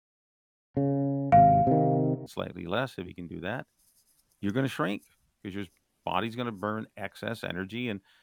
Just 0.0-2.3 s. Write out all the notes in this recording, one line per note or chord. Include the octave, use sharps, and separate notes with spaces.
C#3
G#1 C3 F5
C3 D#3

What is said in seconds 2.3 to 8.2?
slightly less, if you can do that, you're going to shrink because your body's going to burn excess energy, and